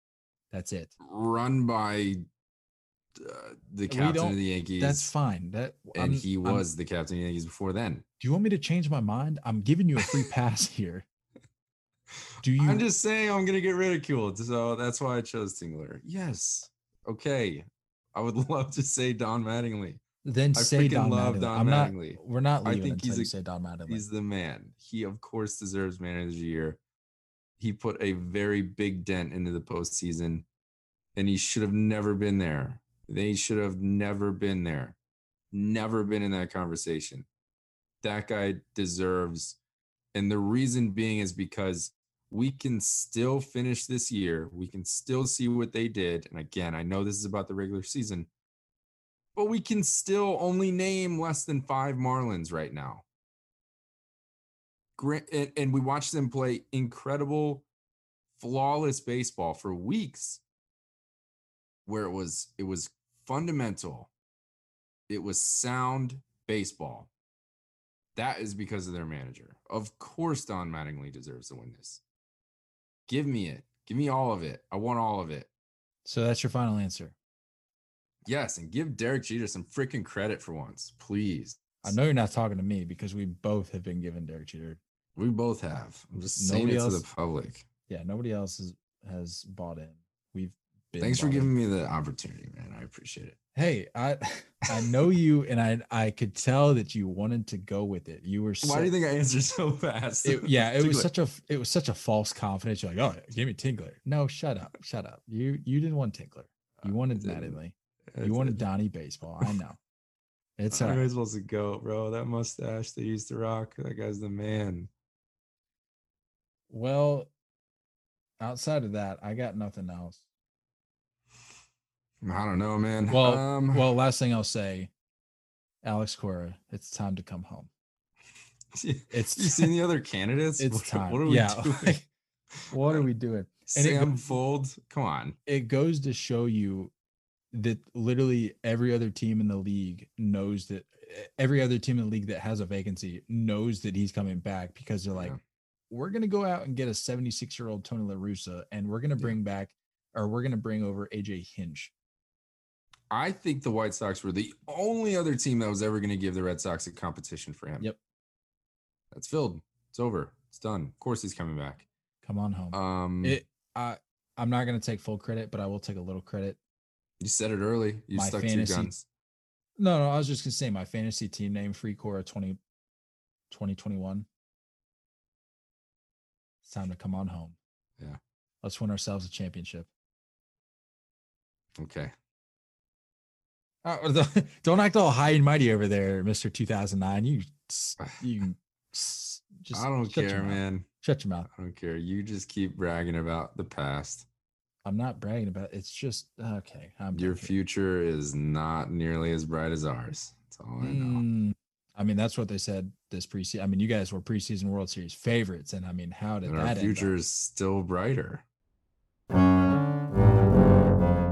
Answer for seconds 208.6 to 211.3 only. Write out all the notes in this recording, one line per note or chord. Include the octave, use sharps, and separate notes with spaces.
F#2 C#4
D3
A1 G2
F#1 G2
F2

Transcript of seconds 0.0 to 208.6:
That's it. Run by uh, the captain of the Yankees. That's fine. That and I'm- he I'm- was the captain of the Yankees before then. do you want me to change my mind? I'm giving you a free pass here. Do you? I'm just saying I'm gonna get ridiculed, so that's why I chose Tingler. Yes, okay. I would love to say Don Mattingly. then I say Don love Mattingly. Don I'm not. Mattingly. We're not I think he's a- say Don Mattingly. He's the man. He of course deserves manager of the year. He put a very big dent into the postseason, and he should have never been there. They should have never been there. Never been in that conversation. That guy deserves, and the reason being is because we can still finish this year. We can still see what they did. And again, I know this is about the regular season, but we can still only name less than five Marlins right now. And, we watched them play incredible, flawless baseball for weeks, where it was it was fundamental, it was sound baseball. That is because of their manager. Of course, Don Mattingly deserves to win this. Give me it. Give me all of it. I want all of it. So that's your final answer. Yes, and give Derek Jeter some freaking credit for once, please. I know you're not talking to me because we both have been given Derek Jeter. We both have. I'm just saying Nobody it to the public. Yeah, nobody else has has bought in. Thanks for giving me the opportunity, man. I appreciate it. Hey, I I know you, and I I could tell that you wanted to go with it. You were. Why do you think I answered so fast? It, yeah, it was such a it was such a false confidence. You're like, oh, give me Tingler. No, shut up, shut up. You you didn't want Tingler. You Uh, wanted didn't. Mattingly. That's You wanted. Donnie Baseball. I know. It's How am I right. supposed to go, bro? That mustache they used to rock. That guy's the man. Well, outside of that, I got nothing else. I don't know, man. Well, um, well, last thing I'll say, Alex Cora, it's time to come home. It's you seen the other candidates? it's What- time. What are we yeah. doing? like, what are we doing? and it Sam go- Fuld. Come on. It goes to show you that literally every other team in the league knows that every other team in the league that has a vacancy knows that he's coming back because they're like, Yeah. we're gonna go out and get a 76 year old Tony La Russa and we're gonna Yeah. bring back or we're gonna bring over AJ Hinch. I think the White Sox were the only other team that was ever going to give the Red Sox a competition for him. Yep. That's filled. It's over. It's done. Of course he's coming back. Come on home. Um it I I'm not gonna take full credit, but I will take a little credit. you said it early. You my stuck fantasy- to your guns. No, no, I was just gonna say my fantasy team name Free Cora 20, 2021. It's time to come on home. Yeah. Let's win ourselves a championship. Okay. Uh, don't act all high and mighty over there, Mister 2009. You, you just I don't care, man. Shut your mouth. I don't care. You just keep bragging about the past. I'm not bragging about it. It's just okay. I'm Your future is not nearly as bright as ours. That's all I know. Mm, I mean, that's what they said this preseason. I mean, you guys were preseason World Series favorites, and I mean, how did And that our end future up? is still brighter.